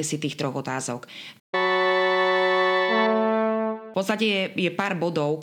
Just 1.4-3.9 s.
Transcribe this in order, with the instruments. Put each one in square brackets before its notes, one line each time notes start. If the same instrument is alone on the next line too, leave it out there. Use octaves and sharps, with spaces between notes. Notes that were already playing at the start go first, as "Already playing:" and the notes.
[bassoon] F#3 [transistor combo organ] A5 B5 C#6
[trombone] A3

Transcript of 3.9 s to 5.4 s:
podstate je, je pár bodov,